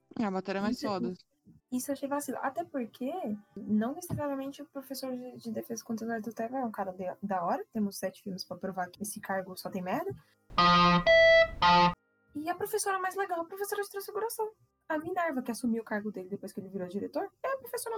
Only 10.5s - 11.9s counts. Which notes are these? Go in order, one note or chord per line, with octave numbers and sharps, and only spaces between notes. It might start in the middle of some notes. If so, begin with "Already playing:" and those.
F3
E5
F3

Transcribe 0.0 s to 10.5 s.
É a matéria mais Isso- foda. Isso achei vacilo. Até porque, não necessariamente o professor de, de defesa contra a do Trevor é um cara de- da hora. Temos sete filmes pra provar que esse cargo só tem merda.